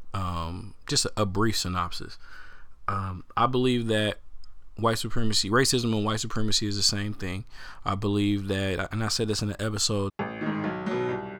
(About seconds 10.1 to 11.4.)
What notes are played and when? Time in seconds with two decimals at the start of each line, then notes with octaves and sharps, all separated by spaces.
10.19 A1
10.41 D#3
10.46 G#2
10.64 B1
10.86 B2 F#3
11.08 C2